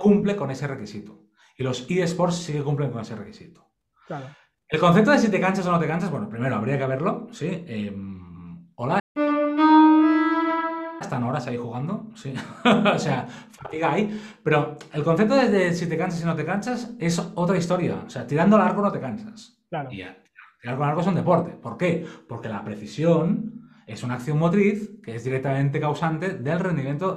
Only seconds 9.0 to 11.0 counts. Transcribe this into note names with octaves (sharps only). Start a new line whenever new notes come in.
D4
D#4
E4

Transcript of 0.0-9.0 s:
cumple con ese requisito. Y los eSports sí que cumplen con ese requisito. claro. El concepto de si te cansas o no te cansas, bueno, primero habría que verlo, ¿sí? Eh, hola,